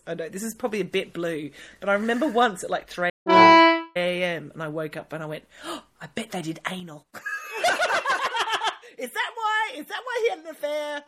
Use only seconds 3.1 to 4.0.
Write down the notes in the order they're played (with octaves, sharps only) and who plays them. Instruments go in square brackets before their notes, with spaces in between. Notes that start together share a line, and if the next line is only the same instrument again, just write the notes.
[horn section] A2 F#3 E4